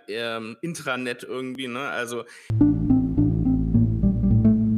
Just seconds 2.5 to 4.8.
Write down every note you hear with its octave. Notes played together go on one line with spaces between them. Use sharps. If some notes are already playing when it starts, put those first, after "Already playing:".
Already playing: A2
A1 D4
A1 C4
A1 D4
A1 C4
A2 A#3
A#1 G3
G3
A2
A3